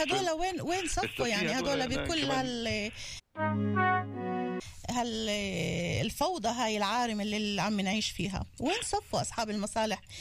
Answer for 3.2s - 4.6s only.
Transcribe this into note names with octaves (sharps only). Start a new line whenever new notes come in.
G#2 G#3 C#4 D#4 G#4
F#4
F#3 B3 F#4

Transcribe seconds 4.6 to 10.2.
هال الفوضى هاي العارمة اللي عم نعيش فيها. وين صفوا أصحاب المصالح